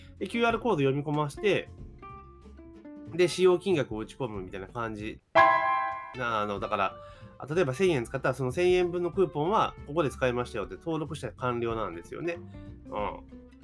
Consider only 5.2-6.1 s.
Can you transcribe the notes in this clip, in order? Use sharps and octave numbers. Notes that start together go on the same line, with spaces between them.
E5 G5 B5 C6 G#6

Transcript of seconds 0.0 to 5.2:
で、QR コード読み込まして、で、使用金額を打ち込むみたいな感じ。